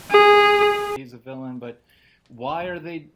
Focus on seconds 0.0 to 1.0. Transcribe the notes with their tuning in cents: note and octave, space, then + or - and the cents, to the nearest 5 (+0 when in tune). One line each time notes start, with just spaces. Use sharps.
G#4 -10